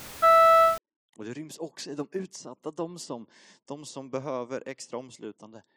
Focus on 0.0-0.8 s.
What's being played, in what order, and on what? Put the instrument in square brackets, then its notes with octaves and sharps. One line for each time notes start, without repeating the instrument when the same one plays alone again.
[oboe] E5